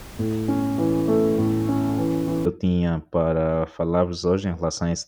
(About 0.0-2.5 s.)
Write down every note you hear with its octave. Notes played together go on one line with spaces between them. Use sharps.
A2
C#4
E3
A3
A2
C#4
E3
E3